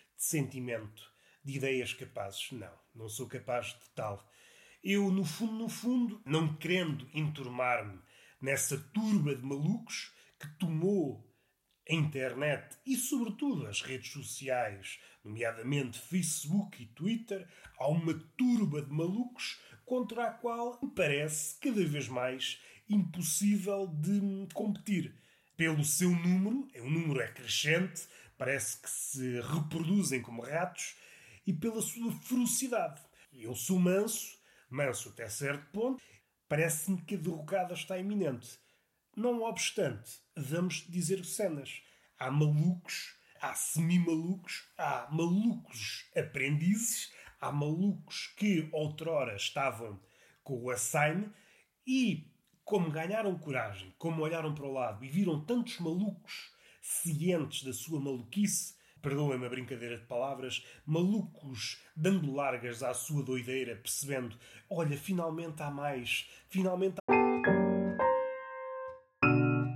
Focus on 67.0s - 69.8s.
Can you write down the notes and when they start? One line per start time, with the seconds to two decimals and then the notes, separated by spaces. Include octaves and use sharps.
67.08 B3 G4 A4 A5 C7 D#7
67.44 F#2 G3 A#3 G#6
67.99 C5 A#5
69.22 B2 D3 E6 F6 D#7 E7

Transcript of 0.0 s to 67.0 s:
de sentimento, de ideias capazes. Não, não sou capaz de tal. Eu, no fundo, no fundo, não querendo enturmar-me nessa turba de malucos que tomou a internet e, sobretudo, as redes sociais, nomeadamente Facebook e Twitter, há uma turba de malucos contra a qual me parece cada vez mais impossível de competir. Pelo seu número, o número é crescente, parece que se reproduzem como ratos, e pela sua ferocidade. Eu sou manso, manso até certo ponto, parece-me que a derrocada está iminente. Não obstante, vamos dizer cenas. Há malucos, há semi-malucos, há malucos aprendizes, há malucos que outrora estavam com o assign e, como ganharam coragem, como olharam para o lado e viram tantos malucos cientes da sua maluquice, perdoem-me a brincadeira de palavras, malucos dando largas à sua doideira, percebendo: olha, finalmente há mais, finalmente